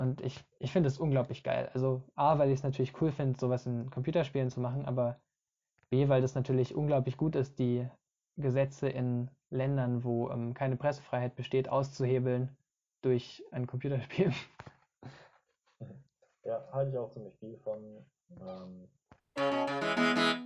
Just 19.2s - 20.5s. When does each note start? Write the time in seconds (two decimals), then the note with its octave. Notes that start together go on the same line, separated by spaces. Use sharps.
19.38 C#3 C#4
19.52 B2
19.67 C#3
19.81 E3 G#3
19.96 E3 G#3 B3
20.16 E3 G#3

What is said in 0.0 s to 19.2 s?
Und ich, ich finde es unglaublich geil. Also A, weil ich es natürlich cool finde, sowas in Computerspielen zu machen, aber B, weil das natürlich unglaublich gut ist, die Gesetze in Ländern, wo ähm, keine Pressefreiheit besteht, auszuhebeln durch ein Computerspiel. Ja, halte ich auch ziemlich viel von. Ähm,